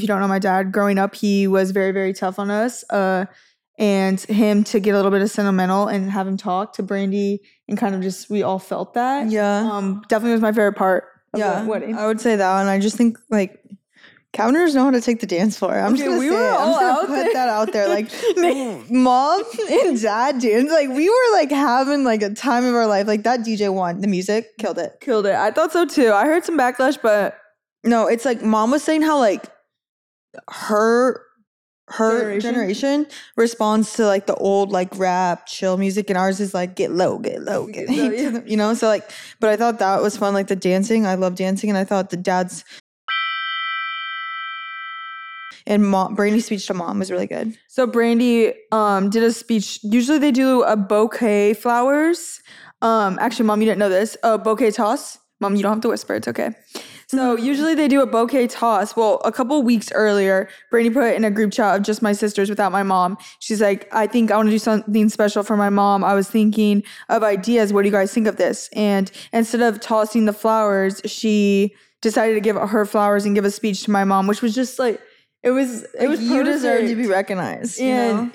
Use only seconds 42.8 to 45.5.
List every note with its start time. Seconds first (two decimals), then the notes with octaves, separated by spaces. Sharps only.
43.08 E6 G6 B6 D7 G7